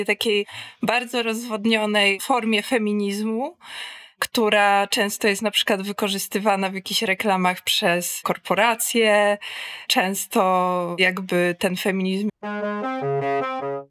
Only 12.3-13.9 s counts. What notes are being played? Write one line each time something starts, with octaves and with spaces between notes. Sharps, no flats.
G#3
G#3
C4
C#3
C#3
C4
C#3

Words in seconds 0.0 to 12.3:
takiej bardzo rozwodnionej formie feminizmu, która często jest na przykład wykorzystywana w jakichś reklamach przez korporacje, często jakby ten feminizm